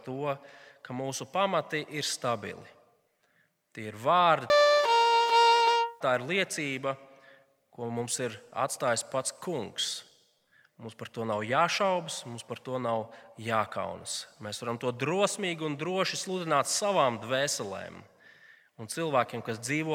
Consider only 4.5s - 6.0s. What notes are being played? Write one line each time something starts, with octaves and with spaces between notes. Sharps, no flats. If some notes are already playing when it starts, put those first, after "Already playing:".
Already playing: D5
A#4
A#4